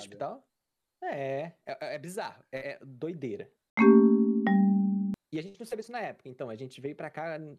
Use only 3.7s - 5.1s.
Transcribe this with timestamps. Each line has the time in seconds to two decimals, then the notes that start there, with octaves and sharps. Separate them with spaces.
3.77 A3 A#3 C#4 G4
4.47 G3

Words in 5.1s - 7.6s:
E a gente não sabia isso na época, então a gente veio pra cá,